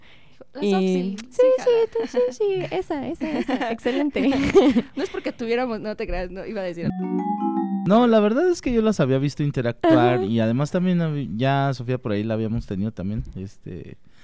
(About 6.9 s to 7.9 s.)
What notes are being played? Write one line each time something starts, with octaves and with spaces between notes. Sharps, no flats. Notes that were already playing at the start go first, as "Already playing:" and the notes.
Already playing: F#3
A#3 D4 F#4
G#3 G#5
C4 E4
G3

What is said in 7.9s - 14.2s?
No, la verdad es que yo las había visto interactuar Ajá. y además también ya Sofía por ahí la habíamos tenido también, este